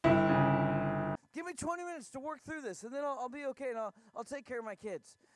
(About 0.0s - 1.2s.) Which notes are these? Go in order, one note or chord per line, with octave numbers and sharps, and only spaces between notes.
G1 E4
C#3